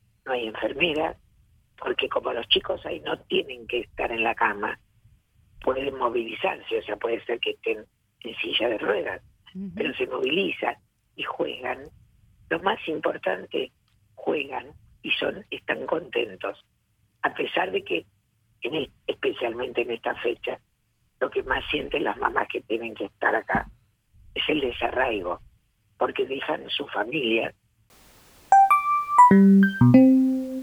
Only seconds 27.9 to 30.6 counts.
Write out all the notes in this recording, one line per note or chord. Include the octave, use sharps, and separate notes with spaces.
G5
D6
B5
G3
G6
B2
C4